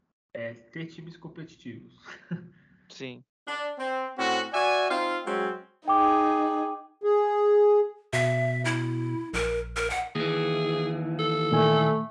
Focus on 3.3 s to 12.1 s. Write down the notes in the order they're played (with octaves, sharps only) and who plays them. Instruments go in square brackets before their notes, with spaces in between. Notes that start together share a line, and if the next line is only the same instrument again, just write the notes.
[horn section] D4
C4
A2 C4 C#4 F#4
F#4 D5 E5 G#5
C4 D#4 F4 F5
F#3 G#3 C4 C#4
[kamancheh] D#4 G#4 [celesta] G5 D6
[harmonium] G#4
[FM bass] B2 [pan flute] E5
[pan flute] E4
[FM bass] A#1 [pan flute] A#4
[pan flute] A#4
F#5
[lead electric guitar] D#2 E3 [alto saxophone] G#4
[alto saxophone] A4
[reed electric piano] A#2 D#3 G#5 [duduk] A3